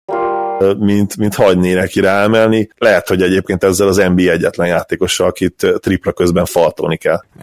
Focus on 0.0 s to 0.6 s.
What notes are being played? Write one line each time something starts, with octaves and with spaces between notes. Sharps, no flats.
G3 A#3 F4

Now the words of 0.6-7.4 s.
mint, mint hagyni neki ráemelni. Lehet, hogy egyébként ezzel az NBA egyetlen játékossal, akit tripla közben faltolni kell.